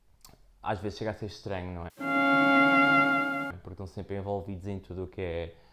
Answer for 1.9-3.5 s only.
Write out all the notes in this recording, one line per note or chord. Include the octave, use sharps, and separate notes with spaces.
C#4 F5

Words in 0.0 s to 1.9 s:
às vezes chega a ser estranho, não é?